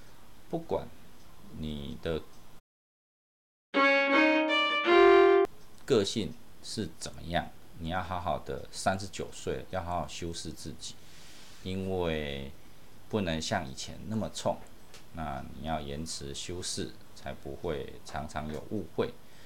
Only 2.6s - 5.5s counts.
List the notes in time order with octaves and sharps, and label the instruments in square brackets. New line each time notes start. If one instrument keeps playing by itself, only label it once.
[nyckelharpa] C#4
C#4 D#4
D5
F4 G4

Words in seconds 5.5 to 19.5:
个性是怎么样，你要好好的三十九岁要好好修饰自己，因为不能像以前那么冲，那你要延迟修饰，才不会常常有误会。